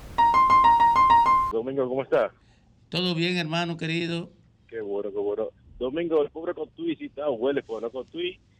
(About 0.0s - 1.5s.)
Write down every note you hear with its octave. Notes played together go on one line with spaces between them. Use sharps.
A#5
C6
C6
A#5
A#5
C6
A#5
C6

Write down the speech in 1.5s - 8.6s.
Domingo, ¿cómo está? ¿Todo bien, hermano querido? Qué bueno, qué bueno. Domingo, el pobre Cotuí sí está huele, pues no Cotuí